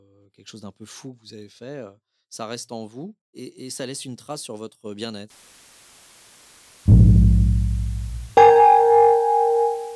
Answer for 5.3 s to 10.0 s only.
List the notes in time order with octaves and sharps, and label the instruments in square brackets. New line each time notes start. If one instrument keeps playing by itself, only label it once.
[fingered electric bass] A#1 G#2
[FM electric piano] A#4 G5 G#5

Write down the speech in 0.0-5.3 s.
quelque chose d'un peu fou que vous avez fait. Ça reste en vous et, ça laisse une trace sur votre bien-être.